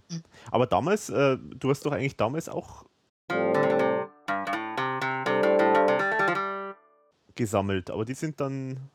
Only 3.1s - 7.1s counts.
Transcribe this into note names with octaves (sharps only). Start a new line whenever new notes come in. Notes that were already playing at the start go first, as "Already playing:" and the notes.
A2 F3 G3 C4 A4
D3
C3
D3
C3
G2
G2
A2
C3
C3
C3 G3 D4 A4 C5
A2
A2
G2
C3
G3
A3
G3
F3
G3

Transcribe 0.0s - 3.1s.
Mhm. Aber damals, äh, du hast doch eigentlich damals auch